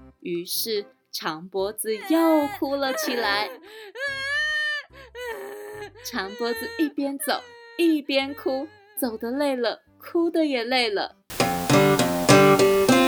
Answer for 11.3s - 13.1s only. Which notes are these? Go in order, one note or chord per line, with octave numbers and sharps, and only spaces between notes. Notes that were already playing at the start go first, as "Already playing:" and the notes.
F2
D3 G3
F2
D3 G3
G3
C4 F4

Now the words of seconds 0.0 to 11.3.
于是长脖子又 哭了起来。长脖子一边走一边哭，走的累了，哭的也累了。